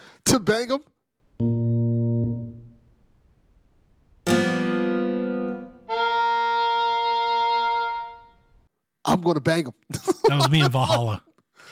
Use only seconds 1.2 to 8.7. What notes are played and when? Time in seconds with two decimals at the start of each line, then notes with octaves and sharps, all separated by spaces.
1.40 A#2
4.27 F3 G3 A#3 B3
5.90 A#4 F5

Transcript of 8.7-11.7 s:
I'm going to bang them. That was me in Valhalla.